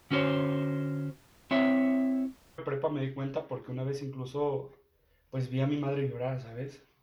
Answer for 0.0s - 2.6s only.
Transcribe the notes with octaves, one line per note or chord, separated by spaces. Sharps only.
D3 C#4 F#4 C5 C#5
C4 E4 C#5 E5